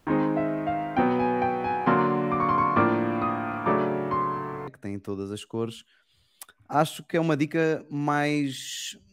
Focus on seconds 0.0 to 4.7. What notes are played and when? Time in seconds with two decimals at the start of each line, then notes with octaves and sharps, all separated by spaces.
0.07 D#3 G#3 C4 D#4
0.37 E5
0.67 F5
0.96 B2 F#3 B3 G5
1.19 G#5
1.42 G5
1.64 G#5
1.86 D3 F#3 A#3 D4 C6
2.32 D6
2.40 C#6
2.49 C6
2.58 C#6
2.76 A2 F3 A#3 D4 D6
3.22 D#6
3.66 C#3 F#3 A3 D4 D6
4.11 C6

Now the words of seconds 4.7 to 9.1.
Que tem todas as cores. Acho que é uma dica mais.